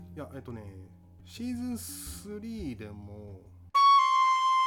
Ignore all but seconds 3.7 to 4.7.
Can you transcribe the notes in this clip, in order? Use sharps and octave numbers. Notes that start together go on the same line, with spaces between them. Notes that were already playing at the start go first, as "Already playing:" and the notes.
C#6
C6